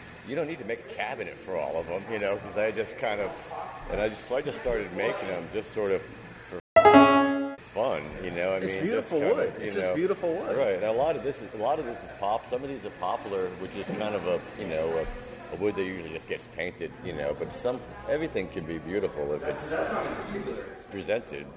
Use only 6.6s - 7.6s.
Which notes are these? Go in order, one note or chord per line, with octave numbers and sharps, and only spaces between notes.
E5
G#4
C#4